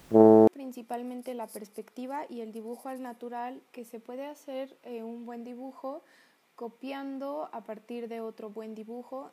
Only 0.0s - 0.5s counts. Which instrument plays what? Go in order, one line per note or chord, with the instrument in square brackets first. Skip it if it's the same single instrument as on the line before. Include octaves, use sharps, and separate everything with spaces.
[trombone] A2